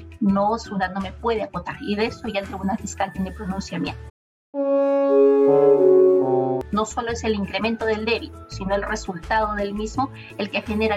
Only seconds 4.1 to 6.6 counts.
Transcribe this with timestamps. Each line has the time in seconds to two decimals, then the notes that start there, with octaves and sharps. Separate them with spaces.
4.56 C#4
5.09 G#4
5.48 D3
5.77 C#4 F#4
6.21 C3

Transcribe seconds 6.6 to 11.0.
No solo es el incremento del débito, sino el resultado del mismo el que genera